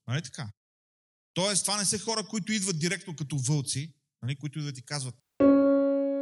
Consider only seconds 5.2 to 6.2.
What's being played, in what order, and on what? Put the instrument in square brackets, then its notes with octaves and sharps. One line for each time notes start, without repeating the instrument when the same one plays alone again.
[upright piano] C#4